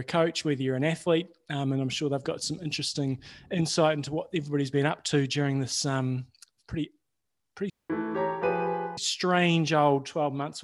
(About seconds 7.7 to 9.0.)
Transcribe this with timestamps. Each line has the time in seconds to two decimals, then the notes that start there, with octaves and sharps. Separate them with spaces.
7.90 E3 A3
8.15 G4 C#5 A#5
8.41 F3 G4 G#4 B4 D#7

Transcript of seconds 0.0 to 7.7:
coach, whether you're an athlete. Um, and I'm sure they've got some interesting insight into what everybody's been up to during this um, pretty pretty